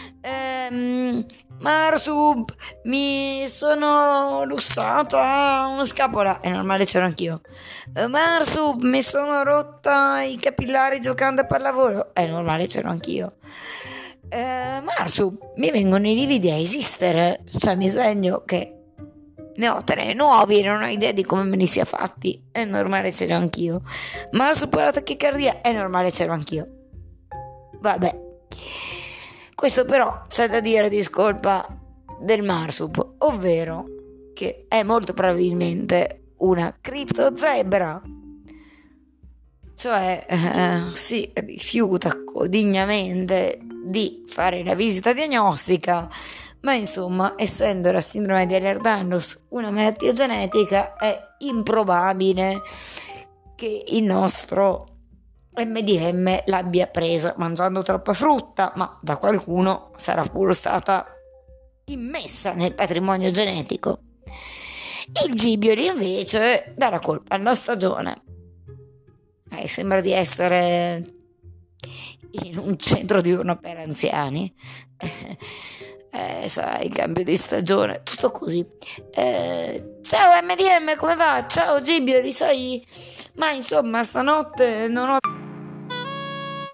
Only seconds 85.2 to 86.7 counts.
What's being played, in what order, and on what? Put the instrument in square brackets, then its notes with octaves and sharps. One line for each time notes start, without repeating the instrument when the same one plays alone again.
[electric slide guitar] D3 F3 G#3 [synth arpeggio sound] D6
[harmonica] B4
C#5